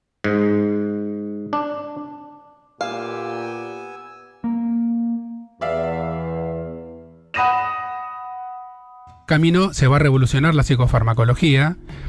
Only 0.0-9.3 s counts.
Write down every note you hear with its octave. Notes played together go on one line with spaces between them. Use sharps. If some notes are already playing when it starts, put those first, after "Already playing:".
G#2
D4
A#2 B3 G4 F5 G#5 E6
A#3
E2 D5 E5 F5
F#5 B5 D#6 A#6 D#7 E7